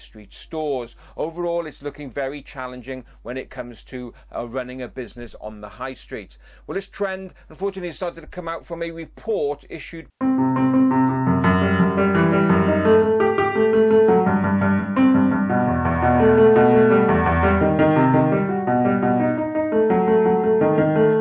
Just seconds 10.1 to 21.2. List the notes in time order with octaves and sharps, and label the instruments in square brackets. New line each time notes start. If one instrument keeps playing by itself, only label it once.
[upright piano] C4
C3
C4
C4
C3
C3
F#2
F#2
G3
F#2
G3
E3
G3
F#2
D#4
A3
A3
G4
G4
A3
A3
A3
F#3
G2
G2
G2
G2
C4
G2
G2
B2
E2
E2
B2
A3
A3
B2
A3
G3
E2
E2
G3
D#3
D#3
C3
D#3
G3
F#4
B2
G3
B2
D#4
D#4
D#4
A3
F#3
A3
F#3
A3
D#3
D#3
A3